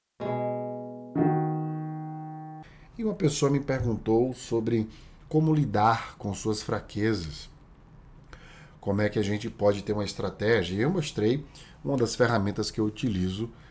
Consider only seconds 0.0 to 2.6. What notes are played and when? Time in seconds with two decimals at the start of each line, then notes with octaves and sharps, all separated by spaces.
0.20 B2 G#3
1.15 D#3 F#4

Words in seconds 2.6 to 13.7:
E uma pessoa me perguntou sobre como lidar com suas fraquezas, como é que a gente pode ter uma estratégia. E eu mostrei uma das ferramentas que eu utilizo